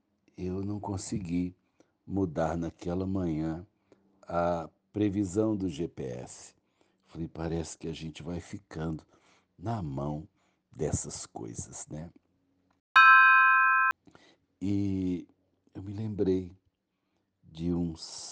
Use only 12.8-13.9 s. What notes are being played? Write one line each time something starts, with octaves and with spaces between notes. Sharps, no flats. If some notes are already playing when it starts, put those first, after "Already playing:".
C6 E6 G6 G#6 D#7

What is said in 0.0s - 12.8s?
eu não consegui mudar naquela manhã a previsão do GPS. Falei, parece que a gente vai ficando na mão dessas coisas, né?